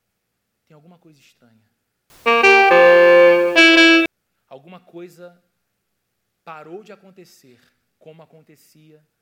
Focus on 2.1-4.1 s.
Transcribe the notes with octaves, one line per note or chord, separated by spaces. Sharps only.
A#3
G4
F3
E4
E4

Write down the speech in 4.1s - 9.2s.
Alguma coisa parou de acontecer como acontecia